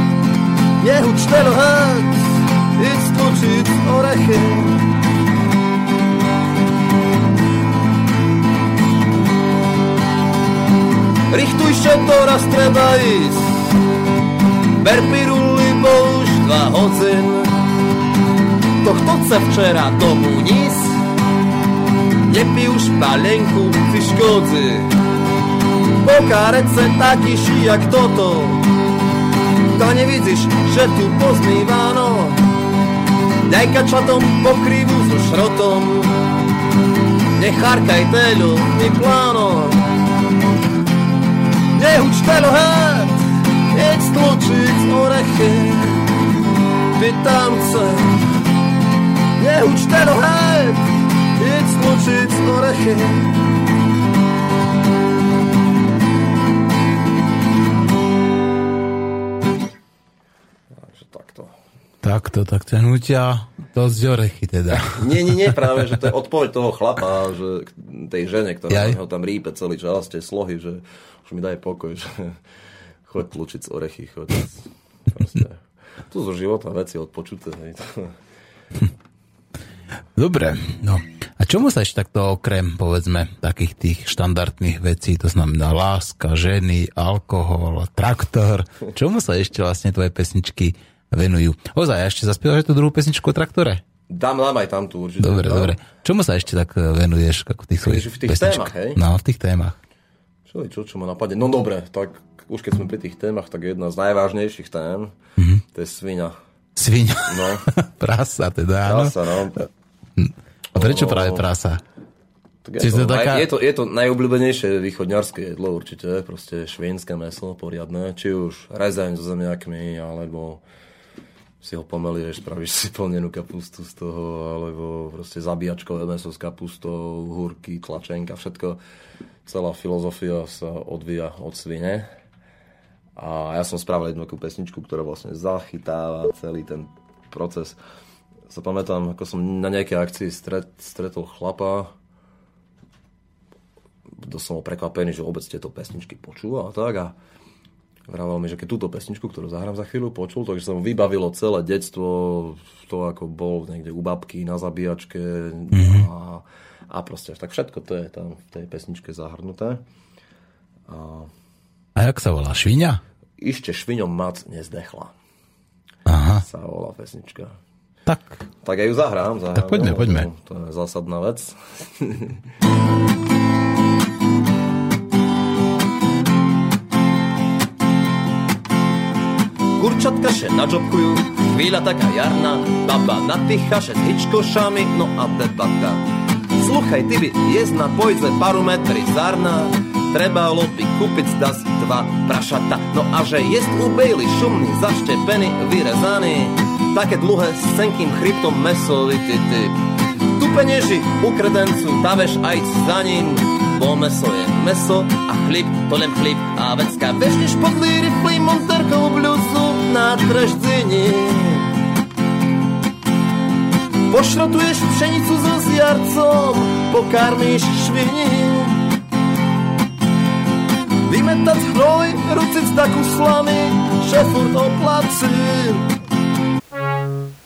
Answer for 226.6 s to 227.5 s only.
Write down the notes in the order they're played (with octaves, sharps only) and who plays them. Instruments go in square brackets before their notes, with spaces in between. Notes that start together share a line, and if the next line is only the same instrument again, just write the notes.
[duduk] C#3 [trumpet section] C#4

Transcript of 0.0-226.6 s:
Nehuč telohát Iď stlučiť orechy Richtuj się, to raz treba ísť Ber piruly, bo už dva hodzin chce včera tomu nic? Nepij už palenku, si škodzi. Pokárece takýši jak toto. To nevidíš, že tu pozmýváno. Daj kačatom pokrývu so šrotom. Nechárkaj telo, ni pláno. Nehuč telo, hát, jeď stlučiť orechy. Pytam se, nehuč telo, hát, jeď stlučiť orechy. Takto, tak to hnutia dosť orechy teda. Nie, nie, nie, práve, že to je odpoveď toho chlapa, že tej žene, ktorá ho tam rípe celý čas, tie slohy, že už mi daj pokoj, že choď tlučiť z orechy, choď. Proste. Tu zo života veci odpočuté. Hej. Dobre, no. A čomu sa ešte takto okrem, povedzme, takých tých štandardných vecí, to znamená láska, ženy, alkohol, traktor, čomu sa ešte vlastne tvoje pesničky venujú. Ozaj, ešte zaspievaš tú druhú pesničku o traktore? Dám, dám aj tam tú určite. Dobre, no. dobre. Čomu sa ešte tak e, venuješ ako tých svojich v tých pesničk? témach, hej? No, v tých témach. Čo, čo, čo ma napadne? No dobre, tak už keď sme pri tých témach, tak jedna z najvážnejších tém, mm-hmm. to je svinia. Svinia? No. prasa teda, Prasa, no. A prečo no, práve prasa? Tak je, to, taká... je, to, je to najobľúbenejšie východňarské jedlo určite, proste švénske meso poriadne, či už rezeň so zemiakmi, alebo si ho pomelieš, spravíš si plnenú kapustu z toho, alebo proste zabíjačkové meso s kapustou, húrky, tlačenka, všetko. Celá filozofia sa odvíja od svine. A ja som spravil jednu takú pesničku, ktorá vlastne zachytáva celý ten proces. Sa pamätám, ako som na nejakej akcii stret, stretol chlapa, to som bol prekvapený, že vôbec tieto pesničky počúva a tak. A vravel mi, že keď túto pesničku, ktorú zahrám za chvíľu, počul, takže sa mu vybavilo celé detstvo, to ako bol niekde u babky na zabíjačke mm-hmm. a, a proste tak všetko to je tam v tej pesničke zahrnuté. A, a jak sa volá? Šviňa? Ešte šviňom mac nezdechla. Aha. Sa volá pesnička. Tak. Tak ja ju zahrám. zahrám tak poďme, no, poďme. To, to je zásadná vec. Kurčatka še nadžobkujú, chvíľa taká jarná, baba napícha še s hičkošami, no a debata. Sluchaj, ty by jesť na pojze paru metry zárna, trebalo by kúpiť zdas dva prašata. No a že jest u Bailey šumný, zaštepený, vyrezaný, také dlhé s cenkým chryptom mesolity typ. Tu penieži u kredencu, taveš aj za ním, bo meso je meso a chlip to len chlip a vecka vežneš pod riflí monterkou bluzu na treždzini. Pošrotuješ pšenicu so zjarcom, pokarmíš švini. Vymetať hnoj, rucic takú slamy, že furt oplaci.